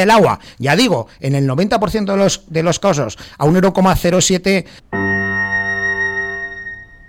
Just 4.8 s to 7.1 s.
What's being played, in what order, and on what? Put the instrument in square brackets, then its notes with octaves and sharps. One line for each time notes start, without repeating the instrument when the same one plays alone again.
[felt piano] G2 [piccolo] A#6